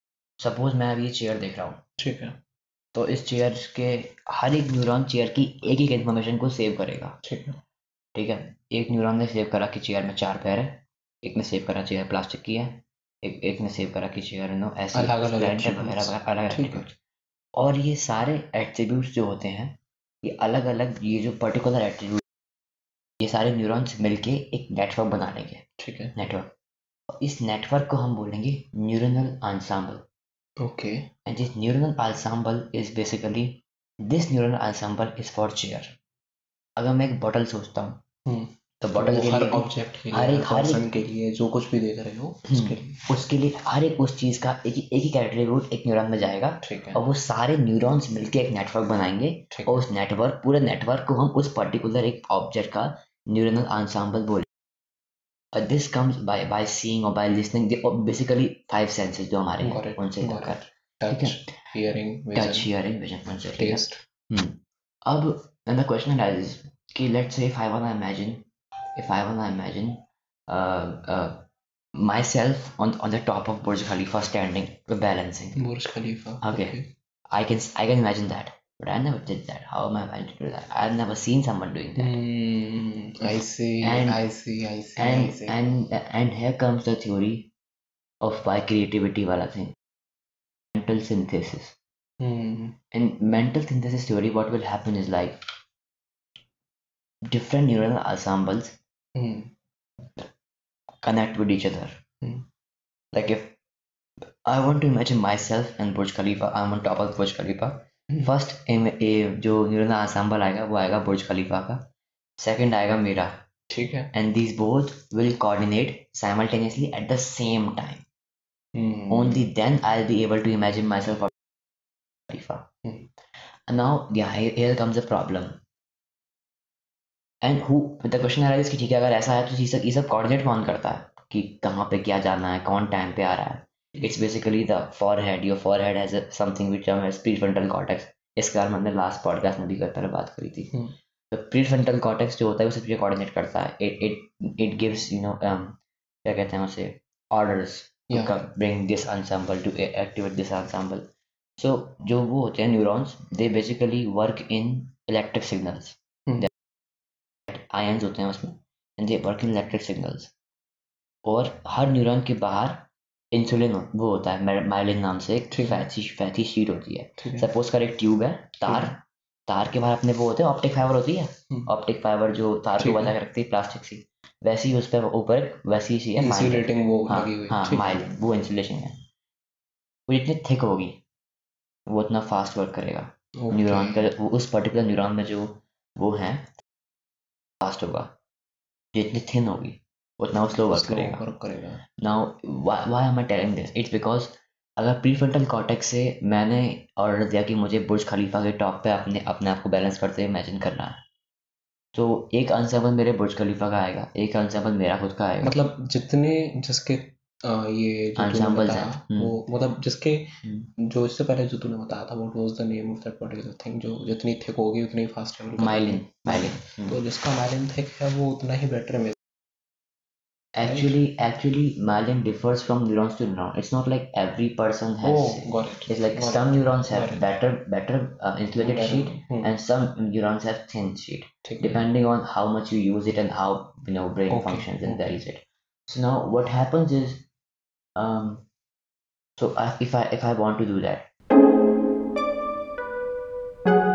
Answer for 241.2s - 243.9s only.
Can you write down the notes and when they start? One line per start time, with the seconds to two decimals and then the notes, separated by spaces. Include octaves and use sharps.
241.30 A3 C4 C#4 D#4 G#4 C5
242.16 D5 D6
242.78 B4
243.65 F#3 G#4 F#5